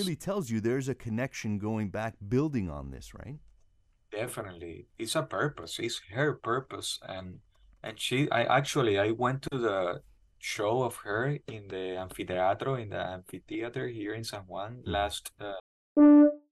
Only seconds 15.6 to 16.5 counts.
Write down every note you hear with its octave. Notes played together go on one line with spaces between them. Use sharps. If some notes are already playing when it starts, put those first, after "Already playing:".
D4